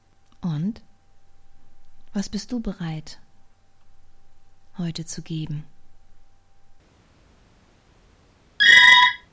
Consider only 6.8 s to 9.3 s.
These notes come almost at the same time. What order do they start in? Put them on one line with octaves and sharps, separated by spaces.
G#6 A#6 B5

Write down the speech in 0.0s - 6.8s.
Und was bist du bereit heute zu geben.